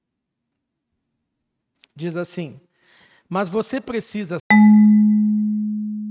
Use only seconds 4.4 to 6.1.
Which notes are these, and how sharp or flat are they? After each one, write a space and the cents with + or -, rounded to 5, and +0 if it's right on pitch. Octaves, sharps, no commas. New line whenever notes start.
G#3 +30